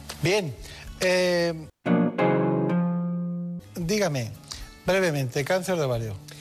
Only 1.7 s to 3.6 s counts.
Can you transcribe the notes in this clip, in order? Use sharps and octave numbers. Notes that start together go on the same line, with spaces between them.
B2 F3 F#3 A#3 D4
C#3 E3 F#3 D#4 G#4 C5
F3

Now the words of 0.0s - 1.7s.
Bien, eh,